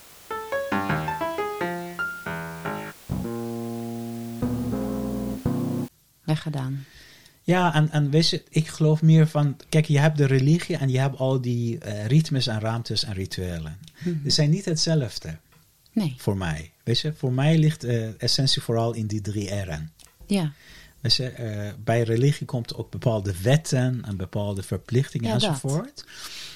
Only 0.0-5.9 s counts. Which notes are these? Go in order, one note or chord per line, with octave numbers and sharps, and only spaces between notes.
A4
C#5
G2
D#2
A5
E4
G#4
F3
F6
E2
G#1
F#1 B1
A#2
D1 A#2 B3
B1 G#3 C4
A2 C#3 F3 B3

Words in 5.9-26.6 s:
weggedaan. Ja, en, en weet je, ik geloof meer van, kijk, je hebt de religie en je hebt al die eh, ritmes en ruimtes en rituelen. Die zijn niet hetzelfde Nee, voor mij. Weet je, voor mij ligt eh, essentie vooral in die drie R'en. ja, Eh, bij religie komt ook bepaalde wetten en bepaalde verplichtingen Ja, dat. enzovoort.